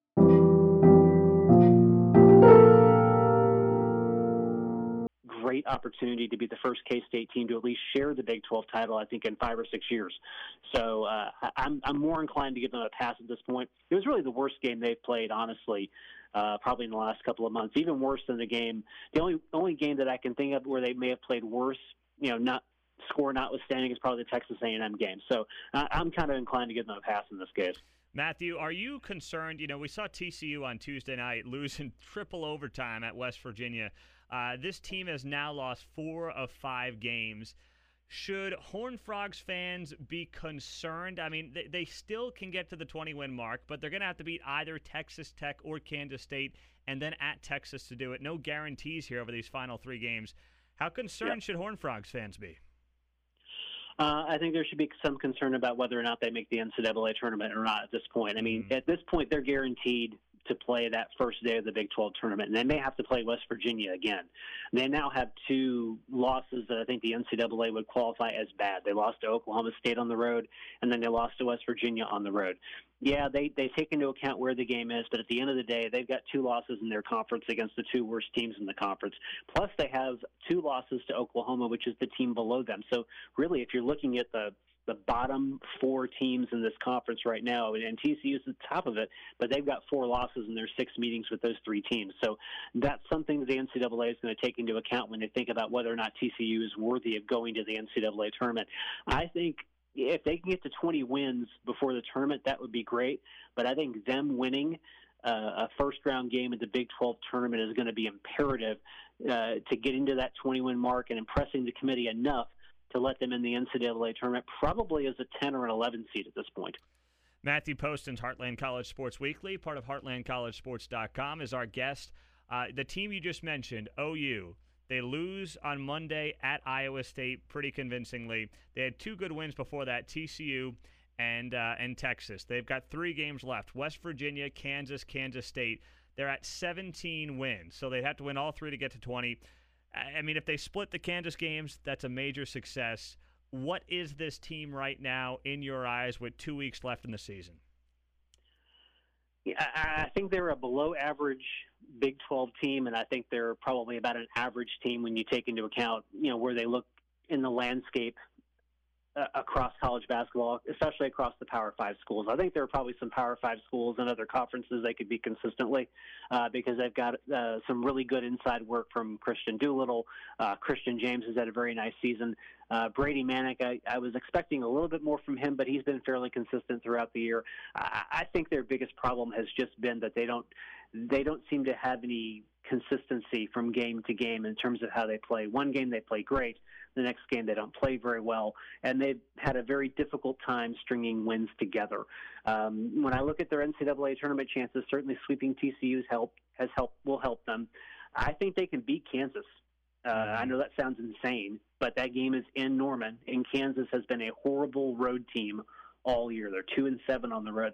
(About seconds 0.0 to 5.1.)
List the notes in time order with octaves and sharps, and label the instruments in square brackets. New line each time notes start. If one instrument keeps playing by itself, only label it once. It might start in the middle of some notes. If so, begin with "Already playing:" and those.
[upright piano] F2 E3 G3
F2 E3 G3 G4
A#2 F3
A#2 F3 G4
G4
A#4
A4